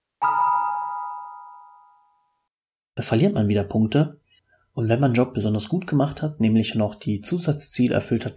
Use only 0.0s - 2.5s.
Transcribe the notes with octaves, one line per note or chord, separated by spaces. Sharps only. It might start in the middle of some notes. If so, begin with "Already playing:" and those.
G#5 A#5 B5 D#6 F6